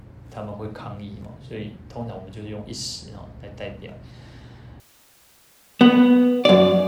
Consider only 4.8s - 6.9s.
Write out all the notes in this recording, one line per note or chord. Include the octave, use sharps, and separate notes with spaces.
B3
F#2 D5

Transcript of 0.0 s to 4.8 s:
他们会抗议嘛，所以通常我们就是用一时哦来代表。